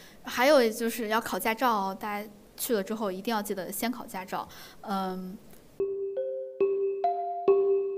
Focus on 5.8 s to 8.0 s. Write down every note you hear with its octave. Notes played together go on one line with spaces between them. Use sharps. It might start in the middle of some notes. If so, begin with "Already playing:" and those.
Already playing: G4
C5
G4
F5
G4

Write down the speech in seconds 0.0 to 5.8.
还有就是要考驾照哦，大家去了之后一定要记得先考驾照。嗯，